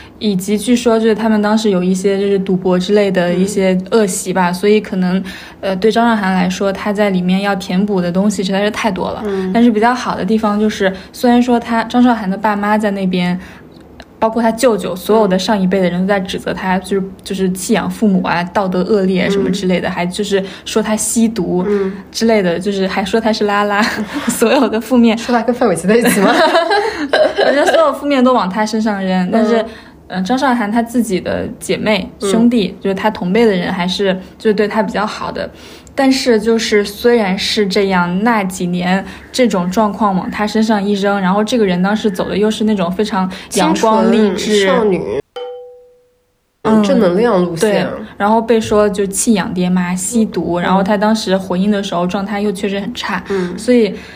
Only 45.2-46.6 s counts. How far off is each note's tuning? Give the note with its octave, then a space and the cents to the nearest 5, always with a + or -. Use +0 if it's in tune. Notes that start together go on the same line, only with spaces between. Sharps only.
B4 +0 G5 +0